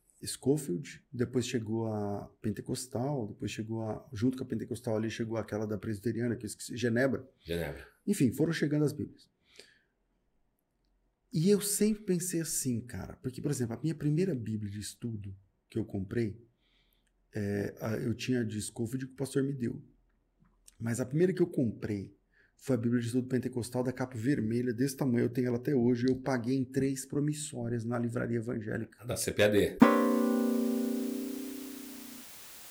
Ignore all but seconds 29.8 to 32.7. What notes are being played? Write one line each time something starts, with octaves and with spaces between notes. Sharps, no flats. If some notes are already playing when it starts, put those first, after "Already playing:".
A#3 C4 D4 G4 B4 C#5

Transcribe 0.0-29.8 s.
Scofield, depois chegou a Pentecostal, depois chegou a, junto com a Pentecostal ali chegou aquela da Presbiteriana, que eu esqueci, Genebra. Genebra. Enfim, foram chegando as Bíblias. E eu sempre pensei assim, cara, porque, por exemplo, a minha primeira Bíblia de estudo que eu comprei, é, a- eu tinha de Scofield que o pastor me deu. Mas a primeira que eu comprei foi a Bíblia de Estudo Pentecostal da capa vermelha, desse tamanho, eu tenho ela até hoje. Eu paguei em três promissórias na livraria evangélica Da CPAD.